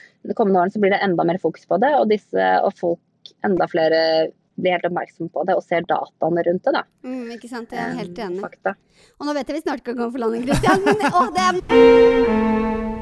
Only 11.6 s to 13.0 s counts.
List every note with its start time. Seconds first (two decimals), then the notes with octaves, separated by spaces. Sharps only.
11.70 C4 A#4
12.26 A3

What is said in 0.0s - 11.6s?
de kommende årene så blir det enda mer fokus på det. Og, disse, og folk enda flere blir helt oppmerksom på det og ser dataene rundt det. da. Mm, ikke sant, Jeg er helt enig. Fakta. Og nå vet jeg vi snart kan gå for landing, Christian, men å, det, jeg